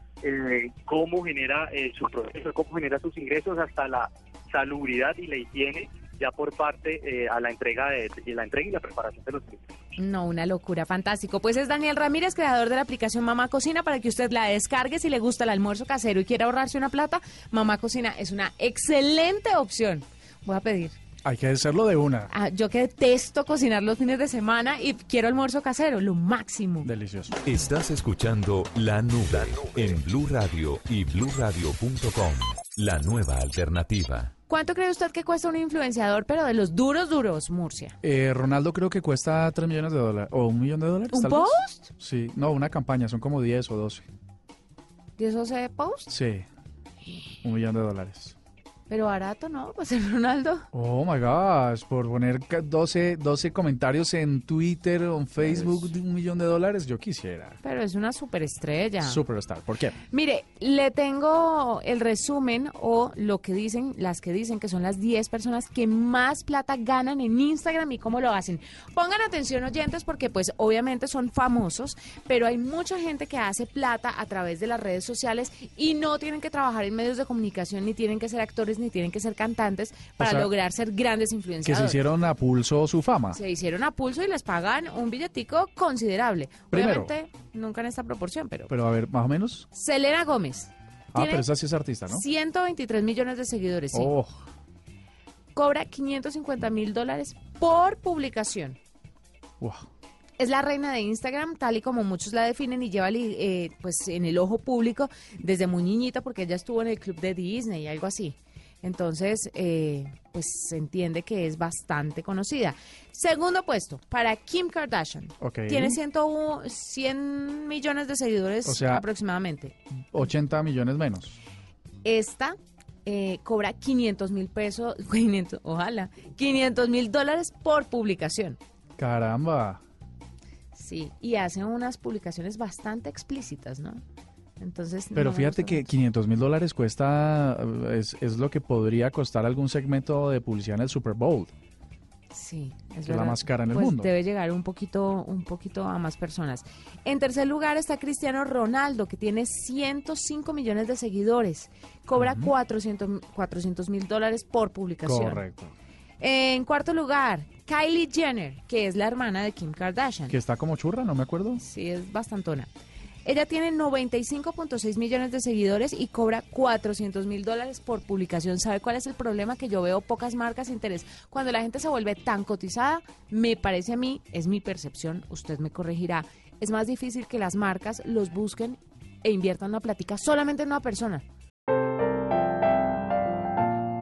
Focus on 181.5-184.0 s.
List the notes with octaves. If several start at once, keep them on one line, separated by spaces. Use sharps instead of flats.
C3 A4 C5
C2 A#4 D5
F3 E5 G5
C2 E5 G5
C2
D5 F5
F3
G5
A#2 F5 A5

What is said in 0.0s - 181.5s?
eh, cómo genera eh, su proceso, cómo genera sus ingresos hasta la salubridad y la higiene ya por parte eh, a la entrega de, la entrega y la preparación de los alimentos. No, una locura, fantástico. Pues es Daniel Ramírez, creador de la aplicación Mamá Cocina, para que usted la descargue si le gusta el almuerzo casero y quiere ahorrarse una plata. Mamá Cocina es una excelente opción. Voy a pedir. Hay que hacerlo de una. Ah, yo que detesto cocinar los fines de semana y quiero almuerzo casero, lo máximo. Delicioso. Estás escuchando La Nube en Blue Radio y bluradio.com. La nueva alternativa. ¿Cuánto cree usted que cuesta un influenciador, pero de los duros, duros, Murcia? Eh, Ronaldo creo que cuesta 3 millones de dólares. ¿O un millón de dólares? ¿Un tal vez. post? Sí. No, una campaña. Son como 10 o 12. ¿Y eso se post? Sí. Un millón de dólares. Pero barato, ¿no? Pues el Ronaldo. Oh my gosh, por poner ca- 12, 12 comentarios en Twitter o en Facebook de un millón de dólares, yo quisiera. Pero es una superestrella. Superstar, ¿por qué? Mire, le tengo el resumen o lo que dicen, las que dicen que son las 10 personas que más plata ganan en Instagram y cómo lo hacen. Pongan atención oyentes porque pues obviamente son famosos, pero hay mucha gente que hace plata a través de las redes sociales y no tienen que trabajar en medios de comunicación, ni tienen que ser actores, ni tienen que ser cantantes para sea, lograr ser grandes Que influenciadores. se hicieron a pulso su fama. Se hicieron a pulso y les pagan un billetico considerable. Primero. Obviamente, nunca en esta proporción, pero... Pero a ver, más o menos. Selena Gómez. Ah, pero esa sí es artista, ¿no? 123 millones de seguidores, sí. Oh, Cobra 550 mil dólares por publicación. wow. Es la reina de Instagram, tal y como muchos la definen y lleva eh, pues en el ojo público desde muy niñita porque ella estuvo en el club de Disney y algo así. Entonces, eh, pues se entiende que es bastante conocida. Segundo puesto, para Kim Kardashian. Tiene 101 100 millones de seguidores O sea- aproximadamente. 80 millones menos. Esta eh, cobra 500 mil pesos, 500, ojalá, 500 mil dólares por publicación. Caramba. Sí, y hace unas publicaciones bastante explícitas, ¿no? Entonces. Pero no fíjate que mucho. 500 mil dólares cuesta, es, es lo que podría costar algún segmento de publicidad en el Super Bowl. Sí, es es la más cara en el Pues mundo. Debe llegar un poquito, un poquito a más personas. En tercer lugar está Cristiano Ronaldo, que tiene 105 millones de seguidores. Cobra 400 mil dólares por publicación. Correcto. En cuarto lugar, Kylie Jenner, que es la hermana de Kim Kardashian. Que está como churra, no me acuerdo. Sí, es bastantona. Ella tiene 95.6 millones de seguidores y cobra 400 mil dólares por publicación. ¿Sabe cuál es el problema? Que yo veo pocas marcas de interés. Cuando la gente se vuelve tan cotizada, me parece a mí, es mi percepción, usted me corregirá, es más difícil que las marcas los busquen e inviertan una platica solamente en una persona.